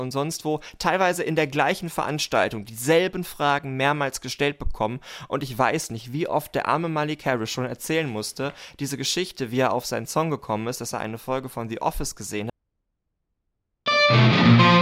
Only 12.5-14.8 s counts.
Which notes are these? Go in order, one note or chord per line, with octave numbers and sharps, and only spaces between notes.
D5
B2 A3
A2 F3
A#2
F3 C5